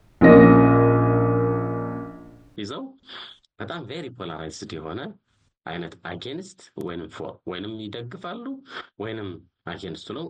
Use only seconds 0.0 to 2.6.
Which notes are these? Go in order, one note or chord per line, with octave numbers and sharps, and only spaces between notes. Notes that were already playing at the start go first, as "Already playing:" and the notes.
A#1 A#2 C#4 D#5 A#6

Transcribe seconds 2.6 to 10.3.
ይዘው በጣም very polarized የሆነ አይነት against ወይንም for ወይንም ይደግፋሉ ወይንም against ነው